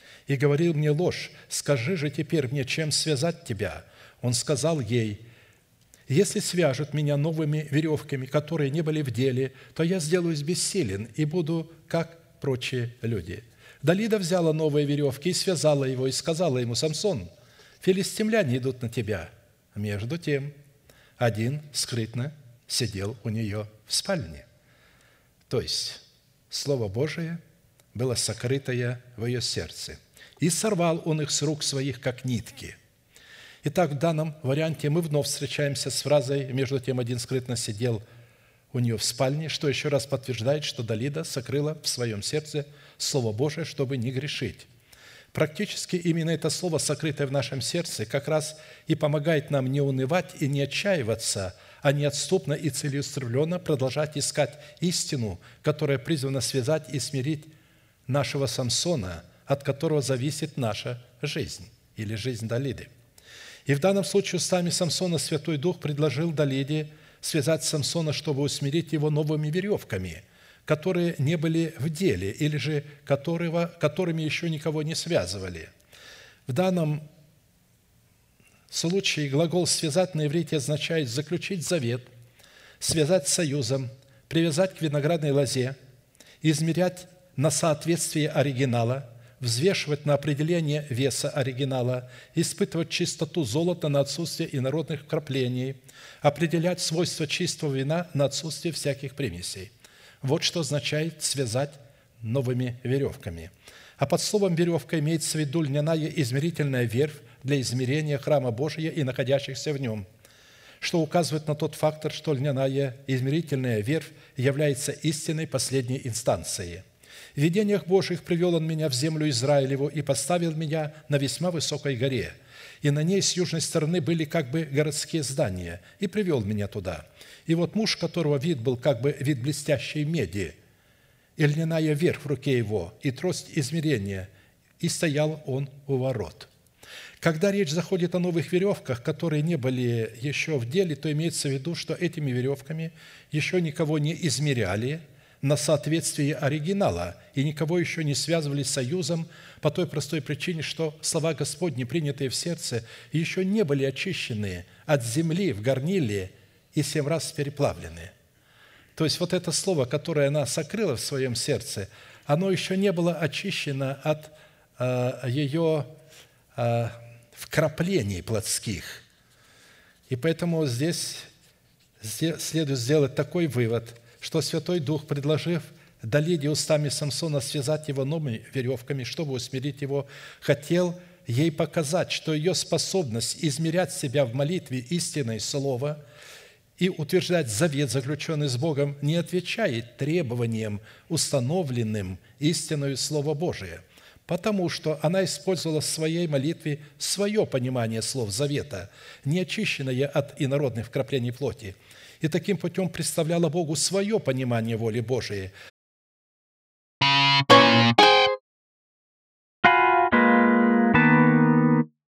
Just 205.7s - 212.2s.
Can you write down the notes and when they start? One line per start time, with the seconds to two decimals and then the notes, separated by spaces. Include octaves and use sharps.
207.02 C#3
207.50 A#2 E3 C#4 C#5
207.99 G#4 C5 F#5 G5
209.65 F4 F#4 F5 G#5 B5
210.12 G#3 A#3 F4 B4
210.94 D#3 A#3 B3 B4 A5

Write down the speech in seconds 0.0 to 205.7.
и говорил мне ложь, скажи же теперь мне, чем связать тебя, он сказал ей, «Если свяжут меня новыми веревками, которые не были в деле, то я сделаюсь бессилен и буду, как прочие люди». Далида взяла новые веревки и связала его, и сказала ему, «Самсон, филистимляне идут на тебя». Между тем, один скрытно сидел у нее в спальне. То есть, Слово Божие было сокрытое в ее сердце. И сорвал он их с рук своих, как нитки– Итак, в данном варианте мы вновь встречаемся с фразой «между тем один скрытно сидел у нее в спальне», что еще раз подтверждает, что Далида сокрыла в своем сердце Слово Божие, чтобы не грешить. Практически именно это слово, сокрытое в нашем сердце, как раз и помогает нам не унывать и не отчаиваться, а неотступно и целеустремленно продолжать искать истину, которая призвана связать и смирить нашего Самсона, от которого зависит наша жизнь или жизнь Далиды– и в данном случае устами Самсона Святой Дух предложил Далиде связать Самсона, чтобы усмирить его новыми веревками, которые не были в деле или же которого, которыми еще никого не связывали. В данном случае глагол «связать» на иврите означает заключить завет, связать союзом, привязать к виноградной лозе, измерять на соответствие оригинала– взвешивать на определение веса оригинала, испытывать чистоту золота на отсутствие инородных вкраплений, определять свойства чистого вина на отсутствие всяких примесей. Вот что означает связать новыми веревками. А под словом «веревка» имеется в виду льняная измерительная верфь для измерения храма Божия и находящихся в нем, что указывает на тот фактор, что льняная измерительная верфь является истинной последней инстанцией– в видениях Божьих привел Он меня в землю Израилеву и поставил меня на весьма высокой горе. И на ней с южной стороны были как бы городские здания, и привел меня туда. И вот муж, которого вид был как бы вид блестящей меди, и льняная верх в руке его, и трость измерения, и стоял он у ворот». Когда речь заходит о новых веревках, которые не были еще в деле, то имеется в виду, что этими веревками еще никого не измеряли– на соответствие оригинала и никого еще не связывали с союзом по той простой причине, что слова Господни, принятые в сердце, еще не были очищены от земли в горниле и семь раз переплавлены». То есть вот это слово, которое она сокрыла в своем сердце, оно еще не было очищено от э, ее э, вкраплений плотских. И поэтому здесь следует сделать такой вывод, что Святой Дух, предложив Далиде устами Самсона связать его новыми веревками, чтобы усмирить его, хотел ей показать, что ее способность измерять себя в молитве истиной слова и утверждать завет, заключенный с Богом, не отвечает требованиям, установленным истиною Слова Божия, потому что она использовала в своей молитве свое понимание слов завета, не очищенное от инородных вкраплений плоти, и таким путем представляла Богу свое понимание воли Божией,